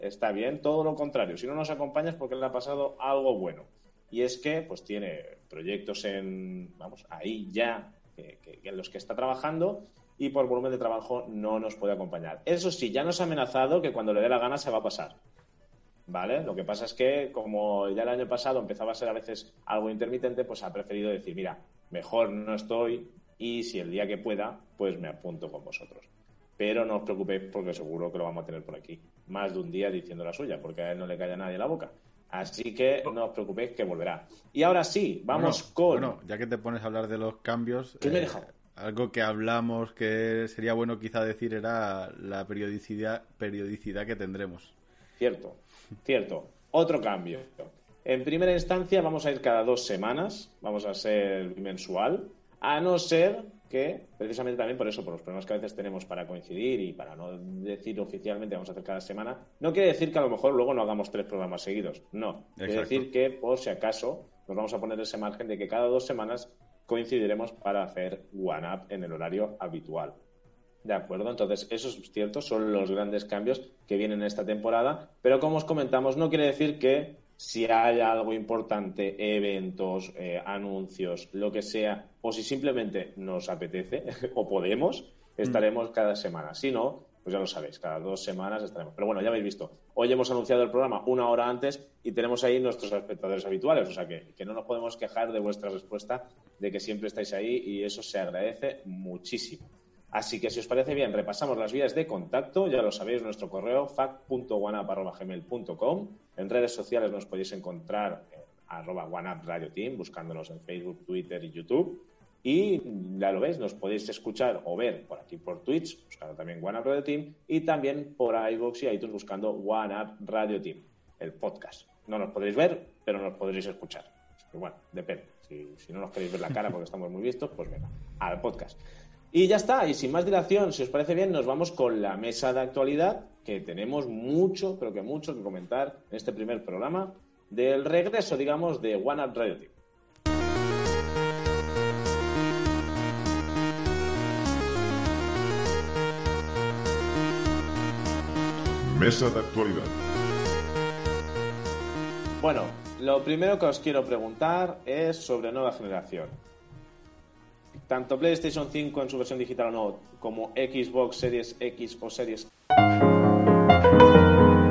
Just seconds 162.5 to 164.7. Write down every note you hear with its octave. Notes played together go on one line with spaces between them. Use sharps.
F#5
G#2 F5
F3 G#3 C#4
G#2
F3 G#3 C#4
F2 F5
B4
D#3 G#3 B3
B4
F2 A#4
D#3 G#3 B3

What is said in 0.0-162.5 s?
Está bien, todo lo contrario. Si no nos acompaña es porque le ha pasado algo bueno. Y es que, pues tiene proyectos en, vamos, ahí ya, que- que- en los que está trabajando y por volumen de trabajo no nos puede acompañar. Eso sí, ya nos ha amenazado que cuando le dé la gana se va a pasar. ¿Vale? Lo que pasa es que, como ya el año pasado empezaba a ser a veces algo intermitente, pues ha preferido decir, mira, mejor no estoy y si el día que pueda, pues me apunto con vosotros. Pero no os preocupéis porque seguro que lo vamos a tener por aquí. Más de un día diciendo la suya, porque a él no le calla nadie en la boca. Así que no os preocupéis que volverá. Y ahora sí, vamos Bueno, con... Bueno, ya que te pones a hablar de los cambios. ¿Qué me he eh, dejado? algo que hablamos que sería bueno quizá decir era la periodicidad, periodicidad que tendremos. Cierto, cierto. Otro cambio. En primera instancia vamos a ir cada dos semanas, vamos a ser bimensual, a no ser que, precisamente también por eso, por los problemas que a veces tenemos para coincidir y para no decir oficialmente vamos a hacer cada semana, no quiere decir que a lo mejor luego no hagamos tres programas seguidos. No, quiere Exacto. decir que por si acaso nos vamos a poner ese margen de que cada dos semanas coincidiremos para hacer One Up en el horario habitual. De acuerdo, entonces eso es cierto, son los grandes cambios que vienen en esta temporada, pero como os comentamos, no quiere decir que si hay algo importante, eventos, eh, anuncios, lo que sea, o si simplemente nos apetece o podemos, estaremos cada semana. Si no, pues ya lo sabéis, cada dos semanas estaremos. Pero bueno, ya habéis visto, hoy hemos anunciado el programa una hora antes y tenemos ahí nuestros espectadores habituales, o sea que, que no nos podemos quejar de vuestra respuesta, de que siempre estáis ahí y eso se agradece muchísimo. Así que si os parece bien, repasamos las vías de contacto. Ya lo sabéis, nuestro correo fac.wanap.gmail.com. En redes sociales nos podéis encontrar en arroba OneUpRadioTeam, buscándonos en Facebook, Twitter y YouTube. Y ya lo ves, nos podéis escuchar o ver por aquí por Twitch, buscando también OneUp Radio Team, y también por iVoox y iTunes buscando OneUp Radio Team, el podcast. No nos podréis ver, pero nos podréis escuchar. Bueno, depende. Si no nos queréis ver la cara porque estamos muy vistos, pues venga, al podcast. Y ya está, y sin más dilación, si os parece bien, nos vamos con la mesa de actualidad, que tenemos mucho, creo que mucho que comentar en este primer programa del regreso, digamos, de One Up Radio Team. Mesa de actualidad. Bueno, lo primero que os quiero preguntar es sobre nueva generación. Tanto PlayStation 5 en su versión digital o no, como Xbox Series X o Series